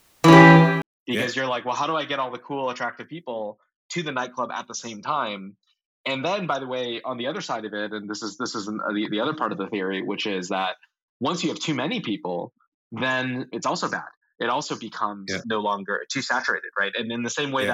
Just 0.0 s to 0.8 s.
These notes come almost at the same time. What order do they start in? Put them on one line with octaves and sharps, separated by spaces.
E3 C#4 G4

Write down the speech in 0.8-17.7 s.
because yeah. you're like, well, how do I get all the cool, attractive people to the nightclub at the same time. And then, by the way, on the other side of it, and this is this is uh, the, the other part of the theory, which is that once you have too many people, then it's also bad. It also becomes yeah. no longer too saturated, right? And in the same way yeah.